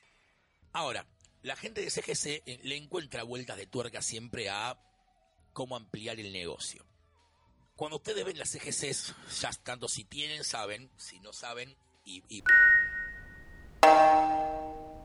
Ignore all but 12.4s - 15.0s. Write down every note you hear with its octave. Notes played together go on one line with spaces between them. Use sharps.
F#6 A#6
D#3 G5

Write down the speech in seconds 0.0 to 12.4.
Ahora, la gente de CGC eh, le encuentra vueltas de tuerca siempre a cómo ampliar el negocio. Cuando ustedes ven las CGCs, ya tanto si tienen, saben, si no saben y, y